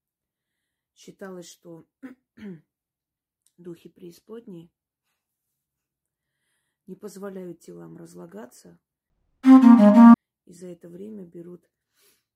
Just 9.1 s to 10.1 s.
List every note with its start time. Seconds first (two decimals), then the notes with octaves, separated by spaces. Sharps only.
9.44 C4
9.62 A#3
9.77 G#3
9.94 A#3